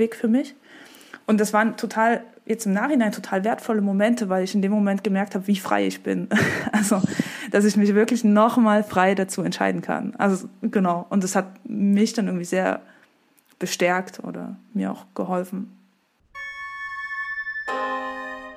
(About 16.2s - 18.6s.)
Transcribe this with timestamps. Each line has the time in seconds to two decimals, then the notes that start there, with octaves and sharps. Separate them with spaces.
16.35 C#6 A6
17.68 G#3 C4 D#5